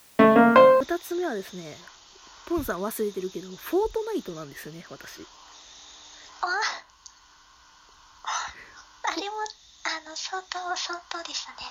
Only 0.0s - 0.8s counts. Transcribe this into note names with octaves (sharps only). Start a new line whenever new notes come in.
A3
A#3
C5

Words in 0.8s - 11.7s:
2つ目はですね、ポンさん忘れてるけど、フォートナイトなんですよね、私。ああれも、相当、相当でしたね。